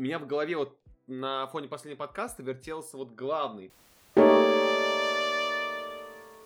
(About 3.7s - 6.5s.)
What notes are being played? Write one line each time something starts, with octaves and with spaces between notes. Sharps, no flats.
A3 A#3 D#4 G4 C#5 D5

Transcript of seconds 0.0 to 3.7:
меня в голове вот на фоне последнего подкаста вертелся вот главный